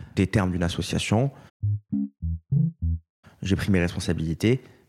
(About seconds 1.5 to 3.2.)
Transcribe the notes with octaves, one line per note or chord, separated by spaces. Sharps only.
G#2
G#3 C#4
E2
C#3 E3
E2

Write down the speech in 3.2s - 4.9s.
J'ai pris mes responsabilités,